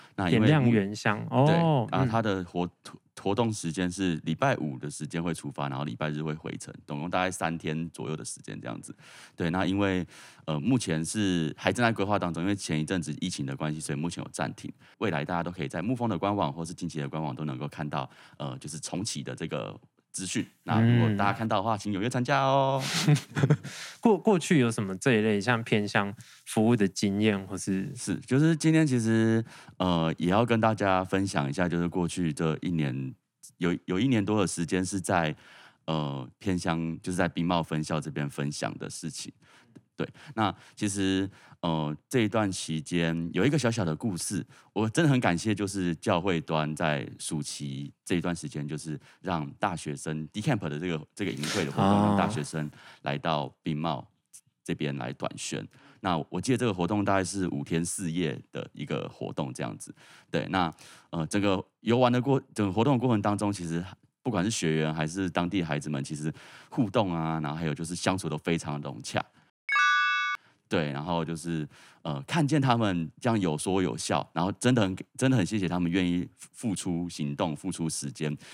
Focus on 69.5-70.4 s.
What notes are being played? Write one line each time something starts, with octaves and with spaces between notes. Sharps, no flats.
D6 F#6 G#6 C#7